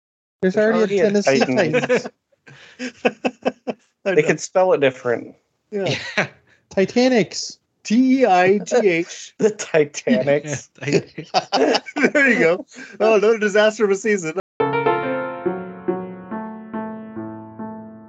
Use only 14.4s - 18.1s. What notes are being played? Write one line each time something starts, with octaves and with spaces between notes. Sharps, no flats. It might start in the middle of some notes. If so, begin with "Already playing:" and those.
C#3 A4
A#4
F4 A4
C4
F#3
F#3
A3
A3
A2
A3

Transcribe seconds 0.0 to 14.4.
There's already, already a a Tennessee Titans. Titans. They know. could spell it different. yeah. yeah. Titanics. T E I T H. The Titanics. There you go. Oh, another disaster of a season.